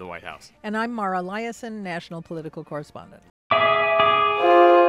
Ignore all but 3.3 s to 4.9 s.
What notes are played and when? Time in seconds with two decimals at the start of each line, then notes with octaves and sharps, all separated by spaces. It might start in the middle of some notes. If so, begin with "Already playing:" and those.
3.51 G#4 E5 D6
4.00 G#4 D6
4.38 F4 C5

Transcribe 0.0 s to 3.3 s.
the White House. And I'm Mara Liasson, national political correspondent.